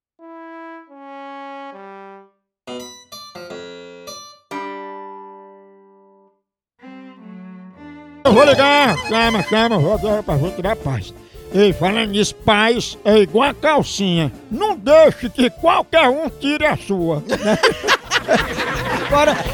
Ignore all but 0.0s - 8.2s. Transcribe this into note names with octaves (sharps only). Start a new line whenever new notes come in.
E4
C#4
G3
B2
B5
D5
F3
F2
D5
G3 D4
G3 C4
F#3 A3
E2 D4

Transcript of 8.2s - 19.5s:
eu vou ligar, chama, chama, vou pra gente dar paz. Ei, falando nisso, paz é igual a calcinha. Não deixe que qualquer um tire a sua. né? Agora,